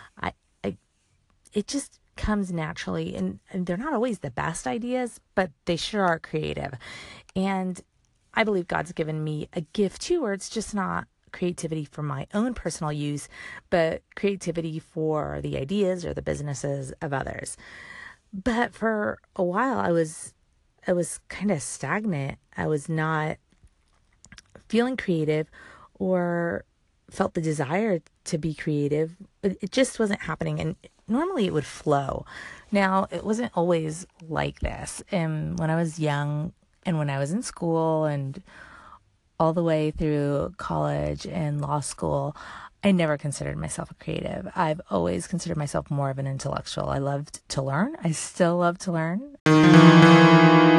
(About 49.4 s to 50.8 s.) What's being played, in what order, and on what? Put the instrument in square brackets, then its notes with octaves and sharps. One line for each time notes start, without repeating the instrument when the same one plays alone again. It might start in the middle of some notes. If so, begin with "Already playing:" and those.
[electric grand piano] D#3
F3
E3
E3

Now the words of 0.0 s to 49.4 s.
I, I it just comes naturally and, and they're not always the best ideas, but they sure are creative. And I believe God's given me a gift too, where it's just not creativity for my own personal use, but creativity for the ideas or the businesses of others. But for a while, I was I was kind of stagnant. I was not feeling creative or felt the desire to be creative. But it just wasn't happening. And normally it would flow. Now, it wasn't always like this. And when I was young and when I was in school and all the way through college and law school, I never considered myself a creative. I've always considered myself more of an intellectual. I loved to learn. I still love to learn.